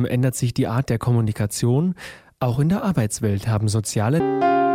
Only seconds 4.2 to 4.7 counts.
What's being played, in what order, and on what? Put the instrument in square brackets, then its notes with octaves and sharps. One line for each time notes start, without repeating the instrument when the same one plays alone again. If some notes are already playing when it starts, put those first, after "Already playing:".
Already playing: [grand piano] C#3 G4
C#3 F4